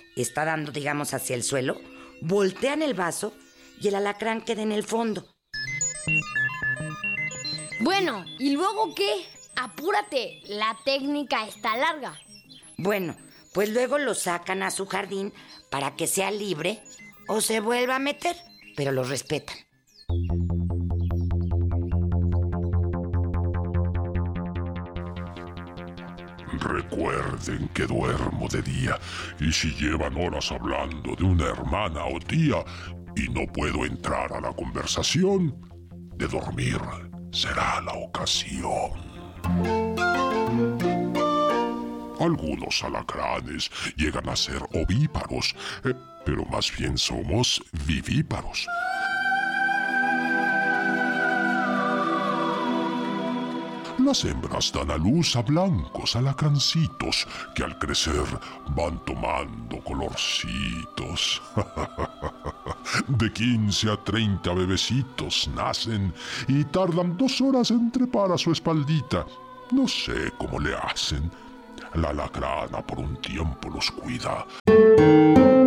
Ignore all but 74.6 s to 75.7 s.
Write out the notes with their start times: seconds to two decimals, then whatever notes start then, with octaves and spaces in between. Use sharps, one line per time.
74.67 A3
74.98 D#3
75.36 C4